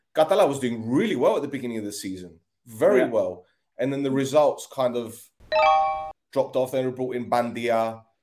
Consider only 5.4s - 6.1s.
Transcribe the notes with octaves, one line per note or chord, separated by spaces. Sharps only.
D#5 G5 A5 C#6 D#6